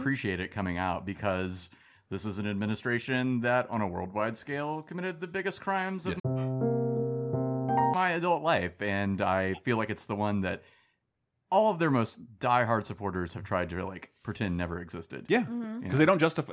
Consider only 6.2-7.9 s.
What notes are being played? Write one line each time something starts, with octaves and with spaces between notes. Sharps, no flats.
C3
A#3
A#3
C3
A#3 G5
A#5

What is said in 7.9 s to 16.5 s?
my adult life. And I feel like it's the one that all of their most diehard supporters have tried to like pretend never existed. Yeah, because they don't justify.